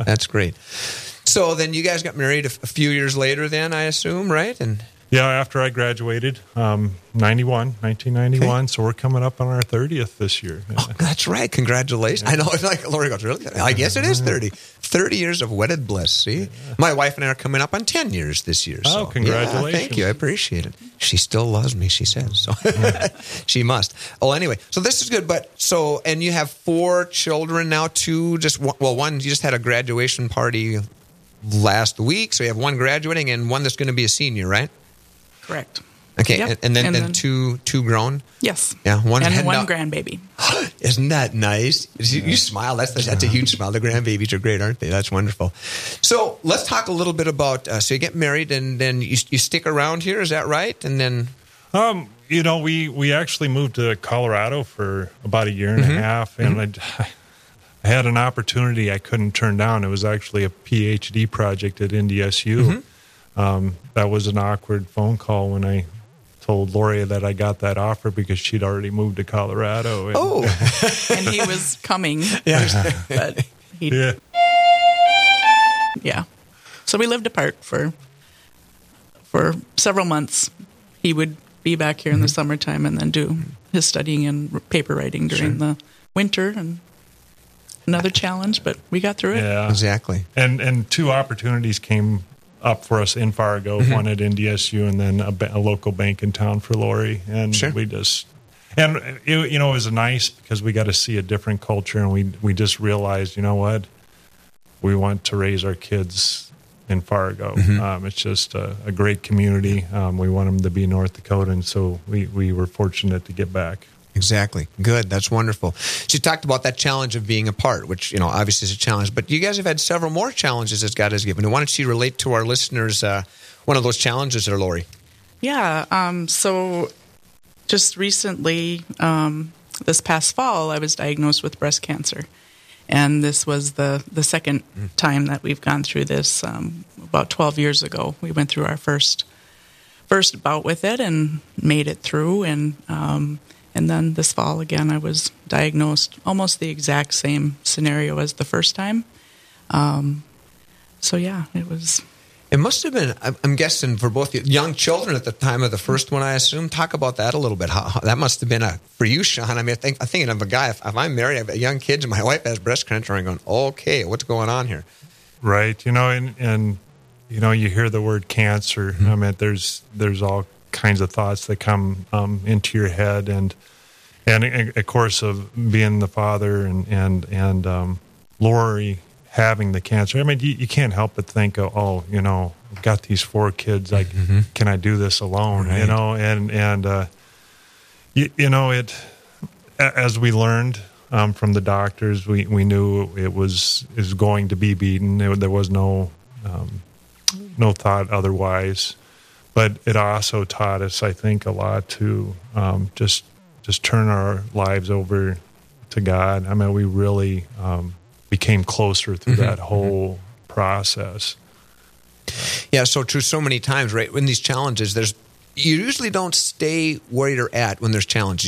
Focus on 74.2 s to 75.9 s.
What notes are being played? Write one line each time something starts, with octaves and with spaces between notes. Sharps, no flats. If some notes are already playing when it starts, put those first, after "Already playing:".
F5
G5
A5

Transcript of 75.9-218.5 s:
yeah. So we lived apart for for several months. He would be back here in Mm-hmm. the summertime and then do his studying and paper writing during the winter and another challenge, but we got through it. yeah. exactly. and and two opportunities came up for us in Fargo, Mm-hmm. one at NDSU and then a, a local bank in town for Lori, and Sure. we just and it, you know it was nice because we got to see a different culture, and we we just realized, you know what, we want to raise our kids in Fargo. Mm-hmm. Um, it's just a, a great community. Um, we want them to be North Dakota, and so we we were fortunate to get back. Exactly. Good. That's wonderful. She talked about that challenge of being apart, which you know obviously is a challenge. But you guys have had several more challenges that God has given. Why don't you relate to our listeners uh, one of those challenges, there, Lori? Yeah. Um, so just recently, um, this past fall, I was diagnosed with breast cancer. And this was the, the second time that we've gone through this. Um, about 12 years ago, we went through our first first bout with it and made it through. And um, and then this fall again, I was diagnosed almost the exact same scenario as the first time. Um, so yeah, it was It must have been. I'm- I'm guessing for both young children at the time of the first one. I assume. Talk about that a little bit. How, how- that must have been a for you, Sean. I mean, I think I'm thinking of a guy. If, if I'm married, I have young kids, and my wife has breast cancer. I'm going, okay, what's going on here? Right. You know, and and you know, you hear the word cancer. I mean, there's there's all kinds of thoughts that come um, into your head, and and of course of being the father and and and um, Lori having the cancer. I mean, you, you can't help but think, oh, oh, you know, I've got these four kids. Like, can I do this alone? You know, and and uh, you, you know it as we learned um, from the doctors, we, we knew it was is going to be beaten. There, there was no um, no thought otherwise, but it also taught us, I think, a lot to um, just just turn our lives over to God. I mean, we really um, became closer through that whole process. Yeah, so true. So many times, right? In these challenges, there's you usually don't stay where you're at when there's challenges.